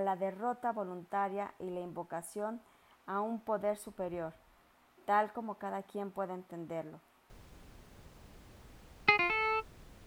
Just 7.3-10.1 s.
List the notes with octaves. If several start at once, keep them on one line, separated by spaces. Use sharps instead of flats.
G#4
F4
A4